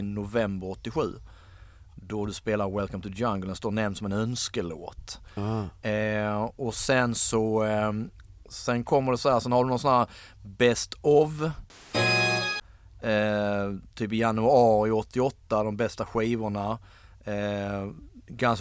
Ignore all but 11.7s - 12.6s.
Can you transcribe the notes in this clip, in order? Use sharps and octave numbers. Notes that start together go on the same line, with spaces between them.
A#2 F#3 G#3 G#5 D#6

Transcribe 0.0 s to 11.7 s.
november 87. Då du spelar Welcome to Jungle, den står nämnd som en önskelåt. Ah. Eh, och sen så, eh, sen kommer det så här, sen har du någon sån här Best of,